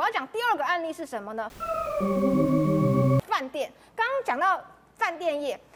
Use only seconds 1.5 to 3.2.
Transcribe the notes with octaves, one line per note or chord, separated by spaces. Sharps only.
E5
D#5
D5
G3 C#5
C4
D#3
D#3
G3
C3
C3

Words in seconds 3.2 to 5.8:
饭店，刚刚讲到饭店业，